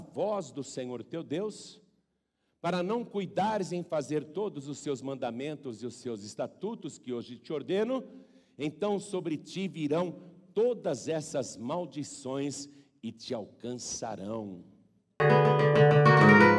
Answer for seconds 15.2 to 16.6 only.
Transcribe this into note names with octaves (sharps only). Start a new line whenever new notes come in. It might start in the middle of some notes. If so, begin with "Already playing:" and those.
Already playing: D3 F#4 G#4
B3
B3
D3
D3
D3
A#3 F#4
G#2 F#4
A#4
F3 B4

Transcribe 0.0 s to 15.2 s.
voz do Senhor teu Deus, para não cuidares em fazer todos os seus mandamentos e os seus estatutos que hoje te ordeno, então sobre ti virão todas essas maldições e te alcançarão.